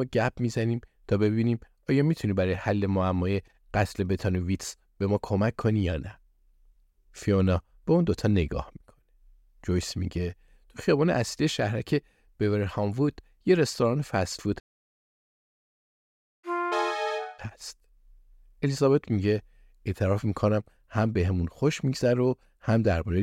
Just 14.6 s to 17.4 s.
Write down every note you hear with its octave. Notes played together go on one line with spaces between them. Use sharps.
F4
A4 D#5 G#5
F#5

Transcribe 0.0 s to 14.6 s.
گپ می‌زنیم تا ببینیم آیا می‌تونی برای حل معمای قتل بتانویتس به ما کمک کنی یا نه. فیونا به اون دوتا نگاه می‌کنه. جویس میگه تو خیابان اصلی شهرک بور هاموود یه رستوران فست فود